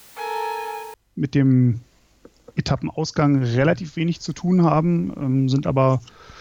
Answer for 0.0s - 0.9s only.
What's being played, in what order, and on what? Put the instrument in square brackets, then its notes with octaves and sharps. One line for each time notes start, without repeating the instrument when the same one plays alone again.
[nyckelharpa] A4 A#4 [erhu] G#5